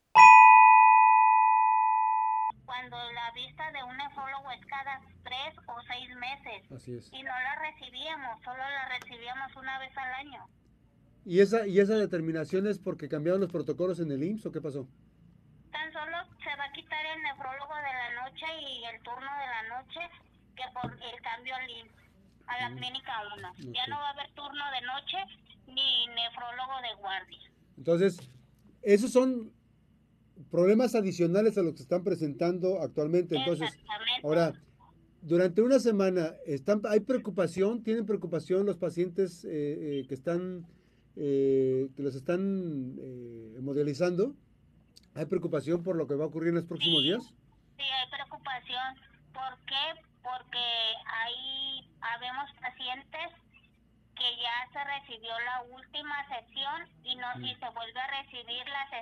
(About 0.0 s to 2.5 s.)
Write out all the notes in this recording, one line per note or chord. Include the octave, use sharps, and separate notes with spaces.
A5 B5 B6 D#7